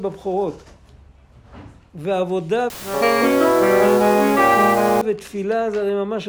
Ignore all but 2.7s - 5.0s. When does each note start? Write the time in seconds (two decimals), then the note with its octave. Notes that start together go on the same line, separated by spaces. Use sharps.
2.83 G3
2.93 C#3
3.02 A#3
3.22 B2 C#4
3.41 E4
3.61 G3
3.80 G#3
3.98 G#3
4.18 C#4
4.37 A#2 G4
4.56 G#3
4.76 G#3